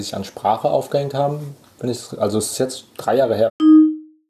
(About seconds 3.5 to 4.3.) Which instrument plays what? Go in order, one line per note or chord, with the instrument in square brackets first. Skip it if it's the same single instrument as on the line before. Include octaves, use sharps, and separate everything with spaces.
[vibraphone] D#4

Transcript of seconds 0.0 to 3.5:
sich an Sprache aufgehängt haben. Wenn ich, also es ist jetzt drei Jahre her,